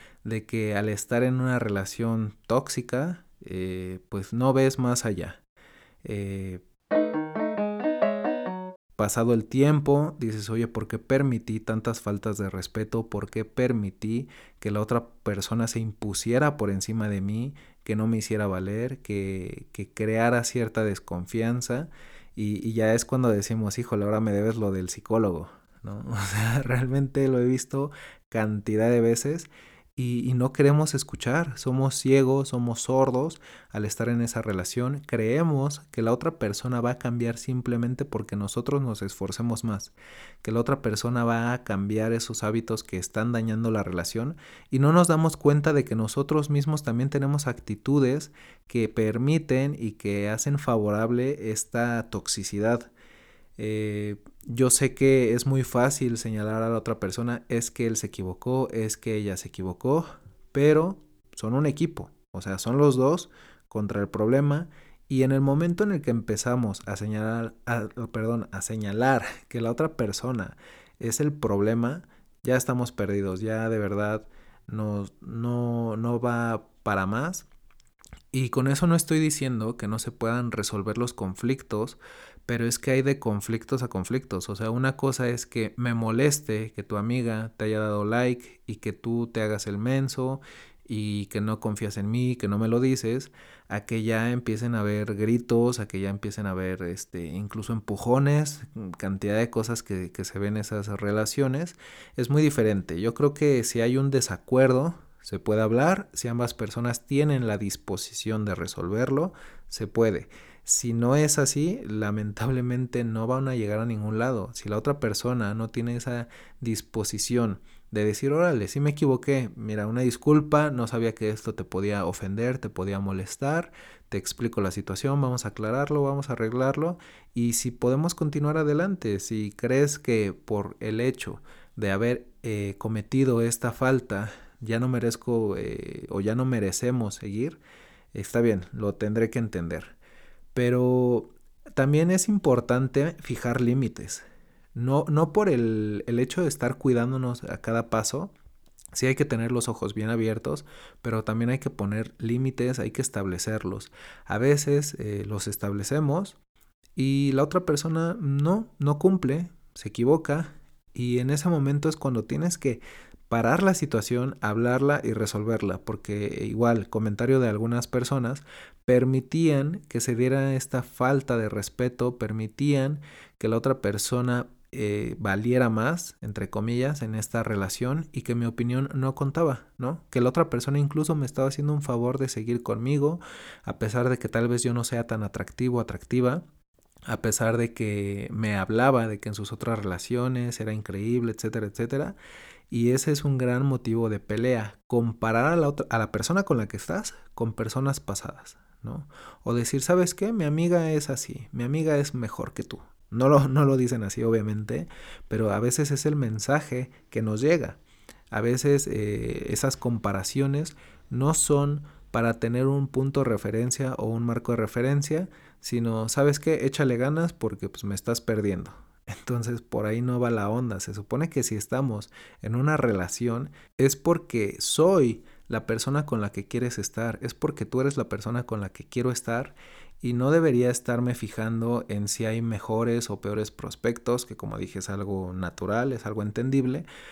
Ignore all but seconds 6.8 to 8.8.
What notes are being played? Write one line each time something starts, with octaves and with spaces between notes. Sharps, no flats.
A3 D#4 B4 D#5
D#3
A3 D#4
G#3
B3 D#4
G#3 C#5 E5
B3 D#4
F#3